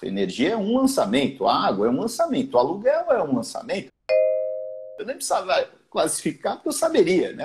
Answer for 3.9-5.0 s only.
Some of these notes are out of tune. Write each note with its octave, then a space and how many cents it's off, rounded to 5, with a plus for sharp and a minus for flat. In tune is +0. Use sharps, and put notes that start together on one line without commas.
C5 +0 D#5 +0